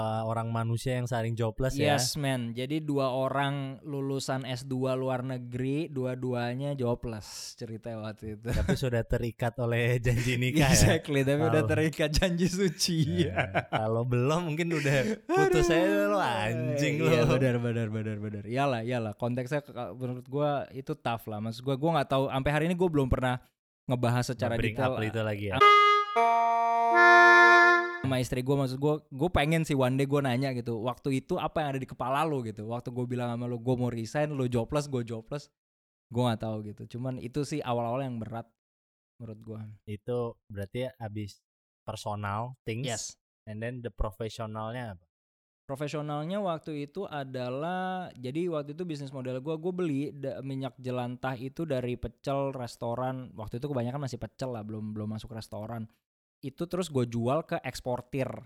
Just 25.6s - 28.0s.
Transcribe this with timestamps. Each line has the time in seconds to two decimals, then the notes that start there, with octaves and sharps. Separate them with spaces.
25.61 G#4
26.16 A#3
26.94 F4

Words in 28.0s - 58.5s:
sama istri gue maksud gue gue pengen sih one day gue nanya gitu waktu itu apa yang ada di kepala lo gitu. Waktu gue bilang sama lo gue mau resign lo jobless gue jobless. Gue nggak tahu gitu. Cuman itu sih awal-awal yang berat menurut gue itu berarti abis personal things yes. and then the profesionalnya apa? Profesionalnya waktu itu adalah jadi waktu itu bisnis model gue gue beli da- minyak jelantah itu dari pecel restoran. Waktu itu kebanyakan masih pecel lah belum belum masuk restoran itu terus gue jual ke eksportir